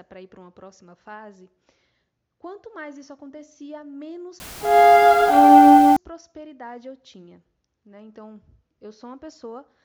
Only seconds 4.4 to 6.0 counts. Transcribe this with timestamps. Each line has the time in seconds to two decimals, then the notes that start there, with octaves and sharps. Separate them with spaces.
4.64 G#4 F5
5.31 D4 G5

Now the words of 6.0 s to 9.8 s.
prosperidade eu tinha. Né? Então, eu sou uma pessoa